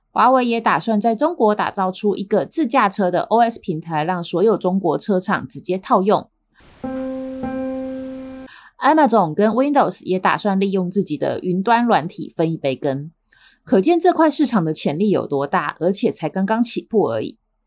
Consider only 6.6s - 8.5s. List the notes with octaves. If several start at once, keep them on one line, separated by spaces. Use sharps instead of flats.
C4
C4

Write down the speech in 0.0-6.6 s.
华为也打算在中国打造出一个自驾车的 OS 平台，让所有中国车厂直接套用。